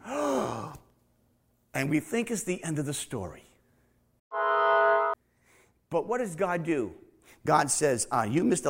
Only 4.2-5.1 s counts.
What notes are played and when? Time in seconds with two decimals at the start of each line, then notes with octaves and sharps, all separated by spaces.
4.33 C#4 G#4 A#4 B4 E5 C6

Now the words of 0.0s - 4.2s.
and we think it's the end of the story.